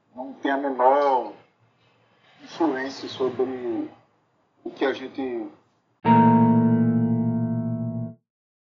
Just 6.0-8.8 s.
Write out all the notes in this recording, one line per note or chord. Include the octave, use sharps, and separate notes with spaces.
B1 A#2 E3 A3 A#3 A#5